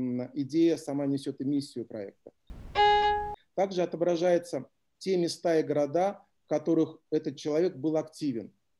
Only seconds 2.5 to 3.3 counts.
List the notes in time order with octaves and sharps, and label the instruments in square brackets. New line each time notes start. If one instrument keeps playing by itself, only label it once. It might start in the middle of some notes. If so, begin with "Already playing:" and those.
[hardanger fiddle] G#4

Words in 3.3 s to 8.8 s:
Также отображаются те места и города, в которых этот человек был активен,